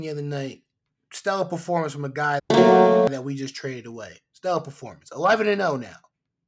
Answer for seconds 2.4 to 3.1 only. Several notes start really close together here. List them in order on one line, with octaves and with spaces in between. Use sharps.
A3 A#3 F#3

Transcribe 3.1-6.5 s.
that we just traded away. Stellar performance. 11 and 0 now.